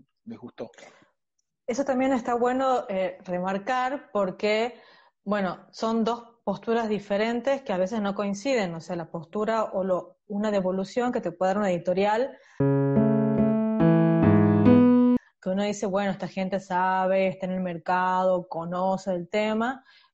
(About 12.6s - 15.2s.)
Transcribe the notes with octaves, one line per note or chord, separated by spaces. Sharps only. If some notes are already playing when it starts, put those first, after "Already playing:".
Already playing: C#3
A3
A3
E3
G#2
B3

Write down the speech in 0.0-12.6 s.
les gustó. Eso también está bueno eh, remarcar porque, bueno, son dos posturas diferentes que a veces no coinciden, o sea, la postura o lo, una devolución que te puede dar una editorial,